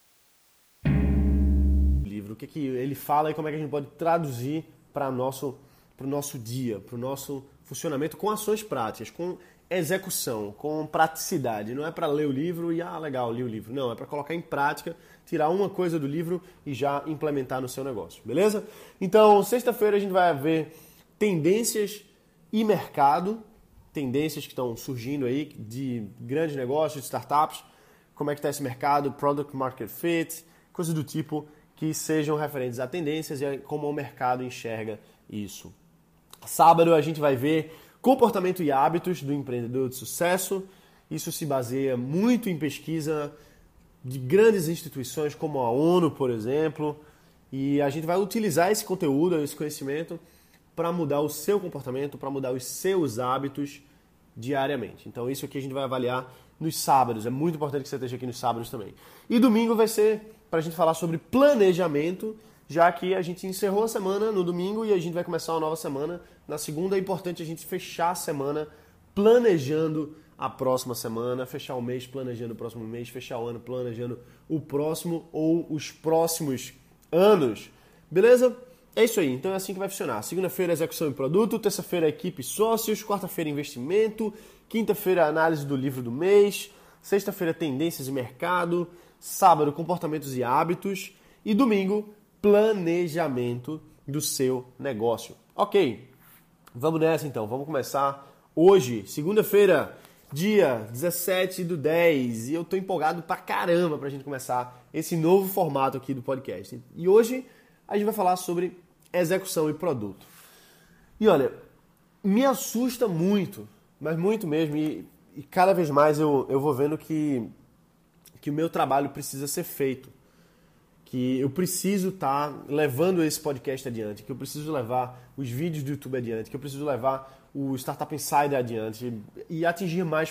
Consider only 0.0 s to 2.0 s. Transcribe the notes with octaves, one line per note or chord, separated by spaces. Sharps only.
C#2 D3 G3 G#3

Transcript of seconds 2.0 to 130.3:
livro, o que, que ele fala e como é que a gente pode traduzir para nosso o nosso dia, para o nosso funcionamento com ações práticas, com execução, com praticidade. Não é para ler o livro e, ah, legal, li o livro. Não, é para colocar em prática, tirar uma coisa do livro e já implementar no seu negócio, beleza? Então, sexta-feira a gente vai ver tendências e mercado, tendências que estão surgindo aí de grandes negócios, de startups, como é que está esse mercado, product market fit, coisas do tipo que sejam referentes a tendências e a como o mercado enxerga isso. Sábado a gente vai ver comportamento e hábitos do empreendedor de sucesso. Isso se baseia muito em pesquisa de grandes instituições como a ONU, por exemplo, e a gente vai utilizar esse conteúdo, esse conhecimento para mudar o seu comportamento, para mudar os seus hábitos diariamente. Então isso aqui a gente vai avaliar nos sábados. É muito importante que você esteja aqui nos sábados também. E domingo vai ser para a gente falar sobre planejamento, já que a gente encerrou a semana no domingo e a gente vai começar uma nova semana. Na segunda é importante a gente fechar a semana planejando a próxima semana, fechar o mês planejando o próximo mês, fechar o ano planejando o próximo ou os próximos anos. Beleza? É isso aí, então é assim que vai funcionar. Segunda-feira, execução de produto, terça-feira, equipe sócios, quarta-feira, investimento, quinta-feira, análise do livro do mês, sexta-feira, tendências de mercado, sábado, comportamentos e hábitos e domingo, planejamento do seu negócio. Ok, vamos nessa então, vamos começar hoje, segunda-feira, dia 17 do 10, e eu tô empolgado pra caramba pra gente começar esse novo formato aqui do podcast. E hoje a gente vai falar sobre execução e produto. E olha, me assusta muito, mas muito mesmo, e, e cada vez mais eu, eu vou vendo que, que o meu trabalho precisa ser feito. Que eu preciso estar tá levando esse podcast adiante, que eu preciso levar os vídeos do YouTube adiante, que eu preciso levar o Startup Insider adiante e atingir mais